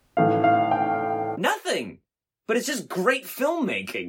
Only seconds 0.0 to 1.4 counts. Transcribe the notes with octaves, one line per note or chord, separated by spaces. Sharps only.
A2 E3 F5
F5
G5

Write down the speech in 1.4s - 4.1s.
Nothing. but it's just great filmmaking.